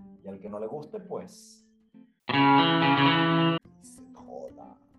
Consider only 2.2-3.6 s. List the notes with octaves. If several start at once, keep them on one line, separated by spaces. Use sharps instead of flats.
B2
C#3
E3
C#3
C#3
E3